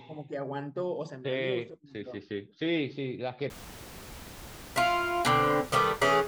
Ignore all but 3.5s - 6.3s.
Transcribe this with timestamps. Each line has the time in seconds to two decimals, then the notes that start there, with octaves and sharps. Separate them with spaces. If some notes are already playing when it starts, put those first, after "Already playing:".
4.76 E4 F4
5.25 B2 D3 C4
5.72 D#3 G3 A3 B3
6.02 E3 A3 C#4 G#4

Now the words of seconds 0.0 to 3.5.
como que aguantó, o sea, me Sí, gustó sí, sí, sí, sí, sí, las que